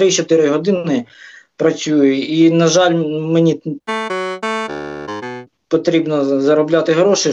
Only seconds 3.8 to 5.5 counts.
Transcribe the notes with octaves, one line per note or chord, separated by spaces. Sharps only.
A3
F#3
A3
D2
G#2
B2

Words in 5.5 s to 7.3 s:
потрібно заробляти гроші,